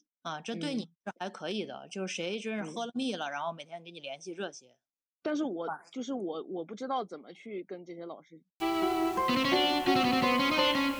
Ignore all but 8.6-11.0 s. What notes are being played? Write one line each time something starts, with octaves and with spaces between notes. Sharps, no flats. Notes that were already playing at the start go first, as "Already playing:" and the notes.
Already playing: E4 G4
F#4
C5
B3
C4
C#4
D4 F#4
C#4 F#4
C4
B3
C4
B3 C5
C#4
D#4
D4 C5
C#4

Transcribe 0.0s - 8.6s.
啊。这对你是还可以的，就是谁真是喝了蜜了，然后每天给你联系这些。但是我就是我，我不知道怎么去跟这些老师，